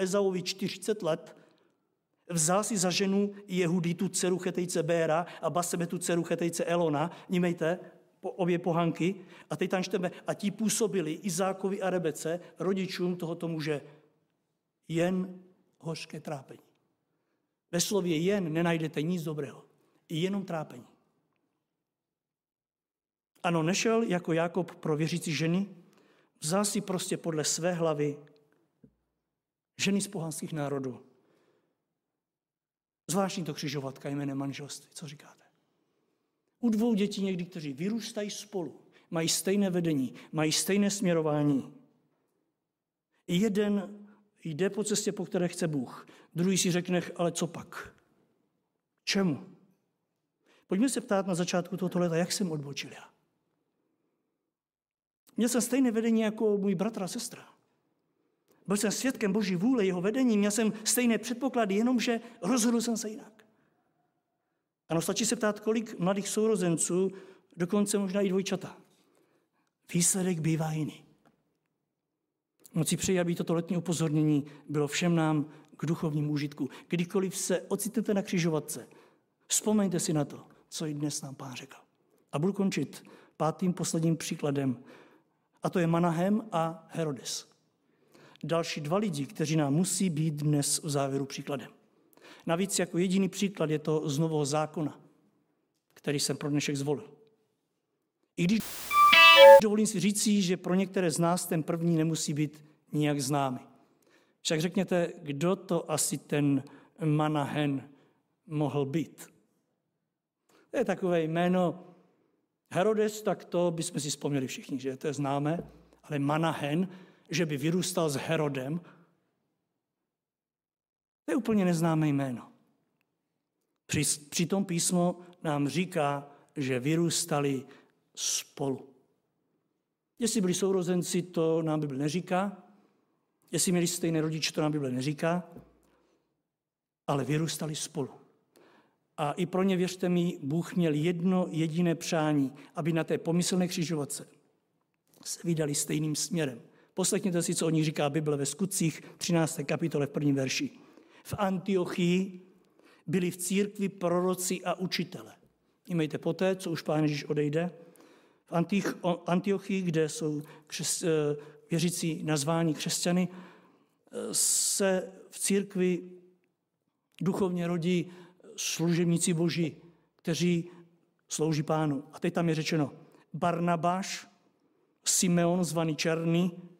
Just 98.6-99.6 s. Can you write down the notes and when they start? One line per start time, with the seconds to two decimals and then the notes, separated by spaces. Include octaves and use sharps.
98.91 D6
99.13 E4
99.37 C#5 A5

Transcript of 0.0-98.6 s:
Ezauvi 40 let, vzal si za ženu Jehudy tu dceru chetejce Béra a Basebe tu dceru chetejce Elona, nímejte, po obě pohanky, a teď tam čteme, a ti působili Izákovi a Rebece, rodičům tohoto muže, jen hořké trápení. Ve slově jen nenajdete nic dobrého, jenom trápení. Ano, nešel jako Jakob pro věřící ženy, vzal si prostě podle své hlavy ženy z pohanských národů. Zvláštní to křižovatka jménem manželství. Co říkáte? U dvou dětí někdy, kteří vyrůstají spolu, mají stejné vedení, mají stejné směrování. Jeden jde po cestě, po které chce Bůh. Druhý si řekne, ale co pak? Čemu? Pojďme se ptát na začátku tohoto leta, jak jsem odbočil já. Měl jsem stejné vedení jako můj bratr a sestra. Byl jsem svědkem Boží vůle, jeho vedení, měl jsem stejné předpoklady, jenomže rozhodl jsem se jinak. Ano, stačí se ptát, kolik mladých sourozenců, dokonce možná i dvojčata. Výsledek bývá jiný. Moc si přeji, aby toto letní upozornění bylo všem nám k duchovnímu užitku. Kdykoliv se ocitnete na křižovatce, vzpomeňte si na to, co i dnes nám pán řekl. A budu končit pátým posledním příkladem, a to je Manahem a Herodes. Další dva lidi, kteří nám musí být dnes v závěru příkladem. Navíc jako jediný příklad je to z nového zákona, který jsem pro dnešek zvolil. I když